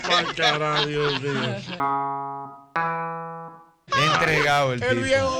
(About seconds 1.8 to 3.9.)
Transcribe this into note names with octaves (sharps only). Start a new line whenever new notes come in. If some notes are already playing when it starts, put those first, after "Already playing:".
Already playing: C#3
E3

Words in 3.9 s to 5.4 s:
Entregado el El tipo. viejo